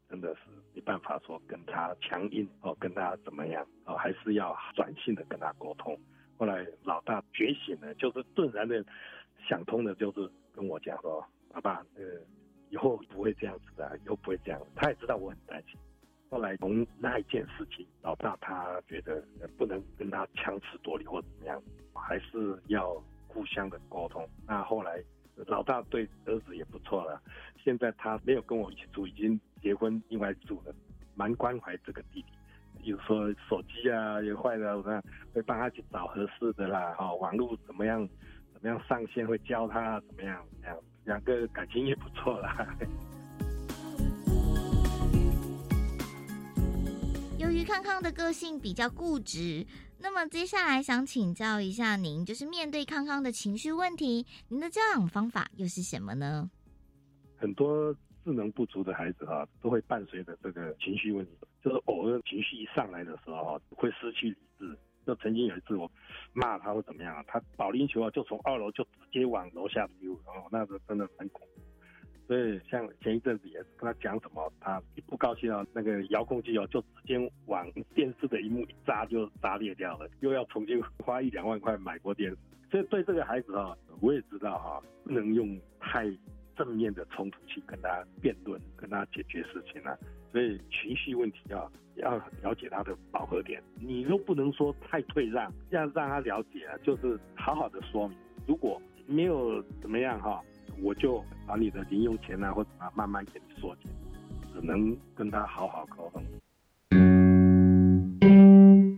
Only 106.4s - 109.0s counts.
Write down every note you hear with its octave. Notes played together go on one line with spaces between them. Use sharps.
F#2
G3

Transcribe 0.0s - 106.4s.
真的是没办法说跟他强硬哦，跟他怎么样哦，还是要软性的跟他沟通。后来老大觉醒了，就是顿然的想通了，就是跟我讲说：“爸爸，呃，以后不会这样子的，以后不会这样。”他也知道我很担心。后来从那一件事情，老大他觉得不能跟他强词夺理或怎么样，还是要互相的沟通。那后来。老大对儿子也不错了，现在他没有跟我一起住，已经结婚另外住了，蛮关怀这个弟弟。比如说手机啊也坏了，我看会帮他去找合适的啦，哈，网络怎么样，怎么样上线会教他怎么样，这样两个感情也不错啦。由于康康的个性比较固执。那么接下来想请教一下您，就是面对康康的情绪问题，您的教养方法又是什么呢？很多智能不足的孩子啊，都会伴随着这个情绪问题，就是偶尔情绪一上来的时候啊，会失去理智。就曾经有一次我骂他或怎么样，他保龄球啊就从二楼就直接往楼下丢，哦，那个真的很恐。所以像前一阵子也是跟他讲什么，他一不高兴啊，那个遥控器哦就直接往电视的一幕一扎就扎裂掉了，又要重新花一两万块买过电视。所以对这个孩子啊，我也知道哈，不能用太正面的冲突去跟他辩论，跟他解决事情啊。所以情绪问题啊，要了解他的饱和点，你又不能说太退让，要让他了解啊，就是好好的说明。如果没有怎么样哈，我就把你的零用钱啊或者慢慢给你缩减，只能跟他好好沟通。